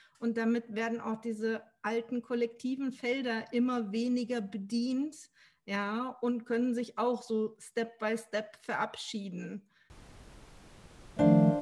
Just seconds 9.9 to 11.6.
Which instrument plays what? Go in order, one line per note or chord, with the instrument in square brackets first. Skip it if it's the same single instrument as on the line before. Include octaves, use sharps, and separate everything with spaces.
[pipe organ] D#3 F3 A3 [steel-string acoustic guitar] D4 C5 F5